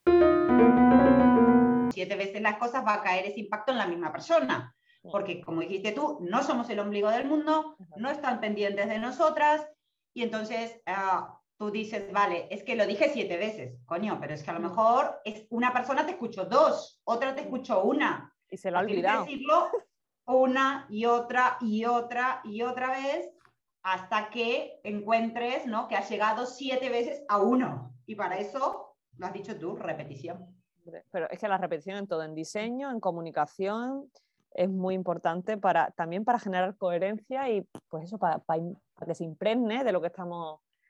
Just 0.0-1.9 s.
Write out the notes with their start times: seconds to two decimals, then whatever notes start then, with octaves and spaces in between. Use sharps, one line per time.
0.07 F4
0.21 D#4
0.49 B3
0.59 A#3
0.63 B3
0.77 B3
0.91 C4
0.99 C#4
1.05 C4
1.20 B3
1.36 A#3
1.48 B3